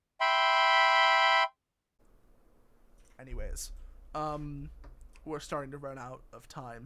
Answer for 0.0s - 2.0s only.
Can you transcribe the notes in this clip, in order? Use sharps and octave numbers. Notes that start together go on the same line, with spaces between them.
E5 G5 B5 C6